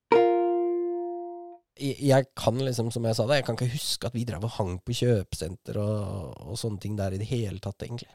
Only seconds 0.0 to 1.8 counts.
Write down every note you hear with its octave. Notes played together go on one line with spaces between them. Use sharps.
F4 A#4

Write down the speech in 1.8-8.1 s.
Jeg, kan liksom, som jeg sa det, jeg kan ikke huske at vi drev og hang på kjøpesenter og, og sånne ting der i det hele tatt, egentlig.